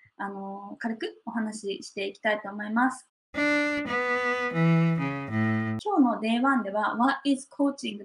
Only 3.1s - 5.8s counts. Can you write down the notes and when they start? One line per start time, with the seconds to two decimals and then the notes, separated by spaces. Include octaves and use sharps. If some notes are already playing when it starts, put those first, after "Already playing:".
3.35 D4
3.87 B3
4.53 E3
4.99 C#3
5.30 A2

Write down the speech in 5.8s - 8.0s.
今日の Day1 では What is Coaching?